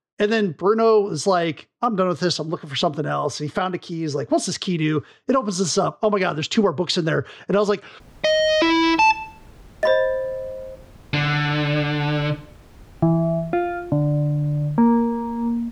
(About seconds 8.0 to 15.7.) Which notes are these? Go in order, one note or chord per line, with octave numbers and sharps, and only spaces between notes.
D#5
E4
A5
C5 D#5 B5 A6
D3
E3
F4
D3
A#3